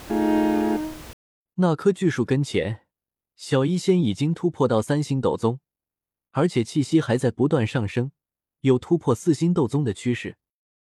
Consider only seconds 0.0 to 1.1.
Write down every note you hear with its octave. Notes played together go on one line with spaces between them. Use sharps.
A3 D#4 F4 G#4